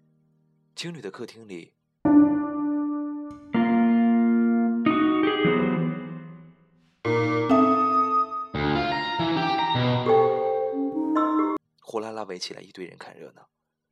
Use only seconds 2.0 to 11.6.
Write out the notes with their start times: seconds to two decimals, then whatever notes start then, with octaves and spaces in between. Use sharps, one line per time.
2.05 D4
3.54 A#3 F4
4.86 D#4 F#4
5.23 G4 G#4
5.44 E3 F#3 B3 C5
7.05 A#2 D#4
7.49 C4 A4 E5 D#6
8.55 D2
8.75 F4
8.92 A#5
9.19 E3
9.37 G4
9.59 A#5
9.75 B2
10.06 G4 A4 C5 G5
10.72 C#4
10.93 D#4
11.16 D#5 C6 E6
11.39 G4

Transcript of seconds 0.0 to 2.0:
青旅的客厅里，